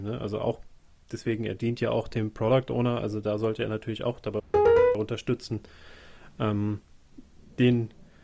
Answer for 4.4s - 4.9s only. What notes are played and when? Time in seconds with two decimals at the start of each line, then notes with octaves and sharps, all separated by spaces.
4.54 G#4
4.65 A#4
4.76 B4